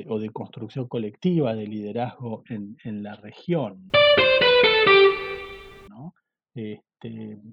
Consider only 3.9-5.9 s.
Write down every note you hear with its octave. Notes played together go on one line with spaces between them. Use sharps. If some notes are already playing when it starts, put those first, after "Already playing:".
D5
C5
B4
A4
G4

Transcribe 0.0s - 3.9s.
o de, construcción colectiva de liderazgo en, en la región,